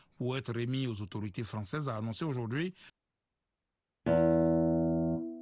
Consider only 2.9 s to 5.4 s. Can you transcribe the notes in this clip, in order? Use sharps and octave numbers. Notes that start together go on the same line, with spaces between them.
E2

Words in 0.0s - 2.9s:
pour être remis aux autorités françaises, a annoncé aujourd'hui